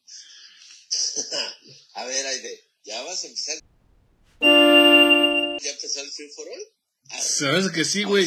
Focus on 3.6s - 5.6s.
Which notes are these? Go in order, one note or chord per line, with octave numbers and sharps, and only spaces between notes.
D4 F4 F7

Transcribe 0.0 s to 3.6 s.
A ver, Aide, ¿ya vas a empezar?